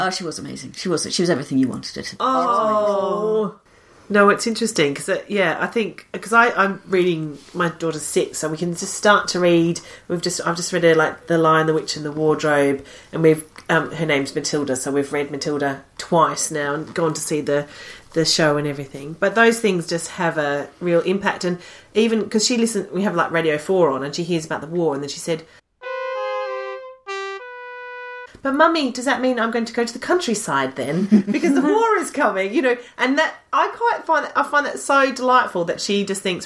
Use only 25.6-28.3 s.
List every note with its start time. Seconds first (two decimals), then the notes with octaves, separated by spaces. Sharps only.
25.82 B4 C5
26.15 G#4
26.46 G4
27.08 G4
27.40 B4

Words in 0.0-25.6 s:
oh, she was amazing. She was. She was everything you wanted her to. be. Oh. No, it's interesting because yeah, I think because I I'm reading my daughter's six, so we can just start to read. We've just I've just read her like the Lion, the Witch, and the Wardrobe, and we've um, her name's Matilda, so we've read Matilda twice now and gone to see the the show and everything. But those things just have a real impact, and even because she listened, we have like Radio Four on, and she hears about the war, and then she said.